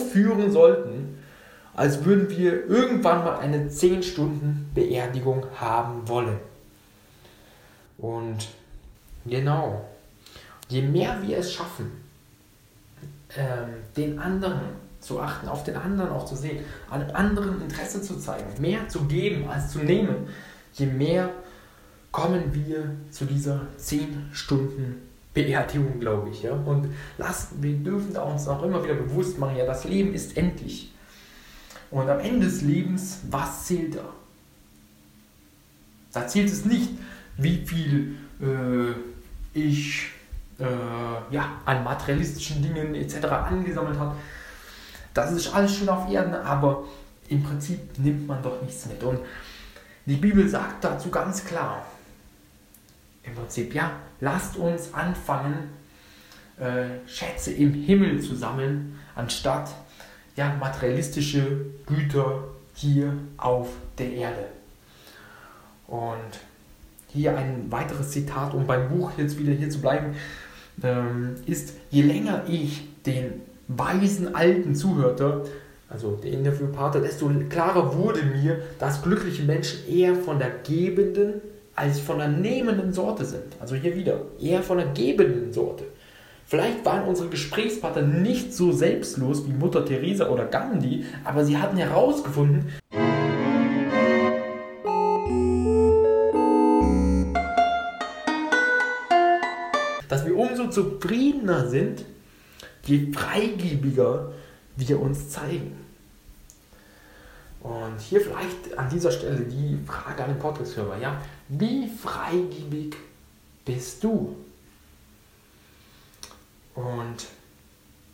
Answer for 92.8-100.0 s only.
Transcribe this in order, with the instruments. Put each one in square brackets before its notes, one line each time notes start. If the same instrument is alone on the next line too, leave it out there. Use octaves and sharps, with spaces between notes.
[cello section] A#2 D3 E4 F4 G#4 C5
C#3 A#3 C#4 D4
A3 A#3 F#4 C5 D#5
[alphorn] F#3 [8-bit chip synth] G#4 G#5 A5
[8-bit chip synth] E2 B3 [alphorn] F#4
[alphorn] A4
[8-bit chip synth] C#5
[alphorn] B3 [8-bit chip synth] D#4 G#4 A5
[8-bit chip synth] C#2 F#3 C#4
[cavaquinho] F5
F5
D#5
D#4
B4
B5
F4
B5
D5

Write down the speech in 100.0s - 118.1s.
dass wir umso zufriedener sind, je freigebiger wir uns zeigen. Und hier vielleicht an dieser Stelle die Frage an den Podcast-Hörer, ja, wie freigebig bist du? Und